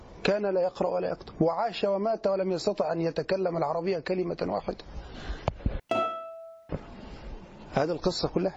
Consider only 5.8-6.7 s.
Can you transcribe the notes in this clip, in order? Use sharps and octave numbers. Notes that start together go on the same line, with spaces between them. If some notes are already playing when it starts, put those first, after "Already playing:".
E5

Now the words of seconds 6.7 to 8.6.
هذه القصة كلها.